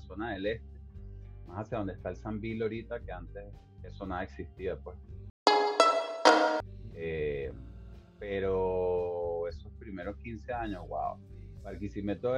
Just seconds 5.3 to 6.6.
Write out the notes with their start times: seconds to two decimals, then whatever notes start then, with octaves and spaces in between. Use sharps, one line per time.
5.47 G#4
5.80 E5
6.25 A#3 C#4 D#4